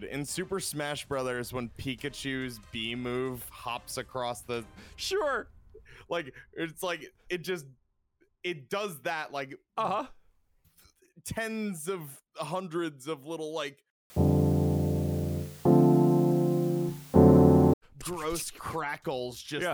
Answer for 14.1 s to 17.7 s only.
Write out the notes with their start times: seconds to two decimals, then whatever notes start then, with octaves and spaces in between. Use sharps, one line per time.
14.16 F2 D3 G3
15.65 D3 F3 A3 C4
17.14 F2 D3 F#3 A3 C4